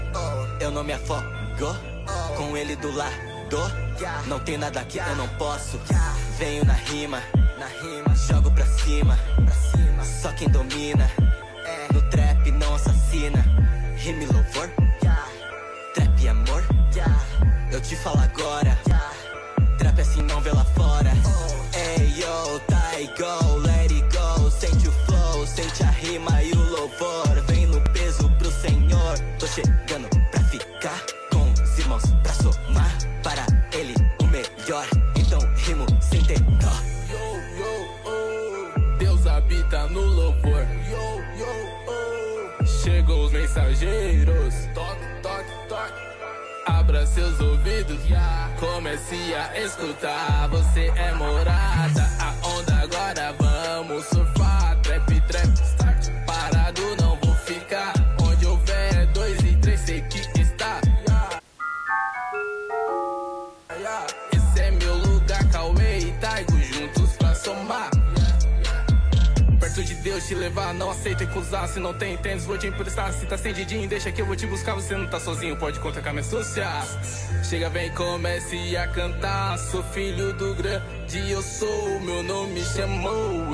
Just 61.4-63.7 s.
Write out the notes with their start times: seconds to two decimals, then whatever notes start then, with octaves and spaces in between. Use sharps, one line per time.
61.59 D6 D#6 F6 B6
61.86 G5 A5 C#6 D#6 G6 A6
62.14 F#5 B5 D6 F#6 G#6 C#7
62.32 G#4 F6 E7
62.69 A4 F5 G5 A#5 E6 F6
62.87 E4 F4 C#5 G#5 D6 D#6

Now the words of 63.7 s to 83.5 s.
Te levar, não aceita recusar. Se não tem tênis, vou te emprestar. Se tá sem din deixa que eu vou te buscar. Você não tá sozinho, pode contar com a minha social. Chega, vem, comece a cantar. Sou filho do grande, eu sou. Meu nome chamou,